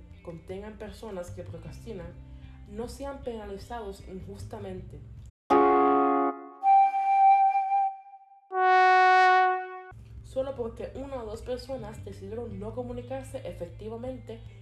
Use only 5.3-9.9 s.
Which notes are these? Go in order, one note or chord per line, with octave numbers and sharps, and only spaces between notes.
C#4 F4 F#4 G#4
G5
F#4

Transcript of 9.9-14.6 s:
solo porque una o dos personas decidieron no comunicarse efectivamente